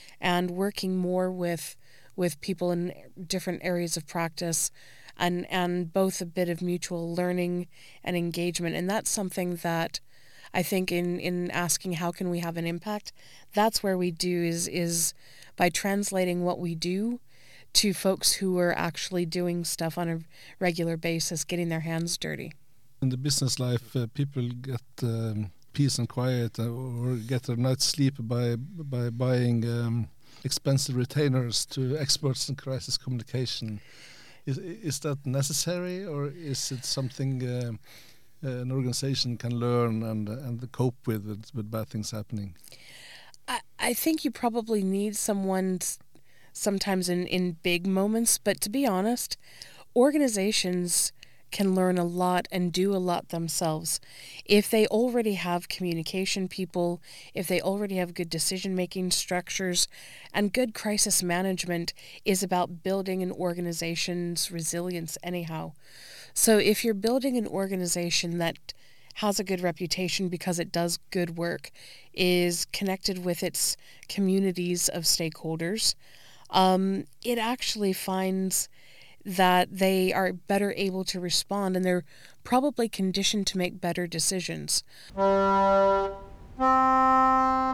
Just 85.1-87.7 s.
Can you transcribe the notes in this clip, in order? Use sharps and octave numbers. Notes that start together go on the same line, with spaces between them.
G3
C4